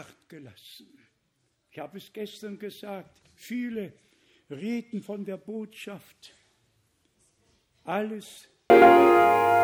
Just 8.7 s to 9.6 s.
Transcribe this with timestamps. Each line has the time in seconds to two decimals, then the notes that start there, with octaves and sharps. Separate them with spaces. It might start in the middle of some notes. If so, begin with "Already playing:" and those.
Already playing: A#3 C#4 F4 G4 G#4 A#4
8.82 F4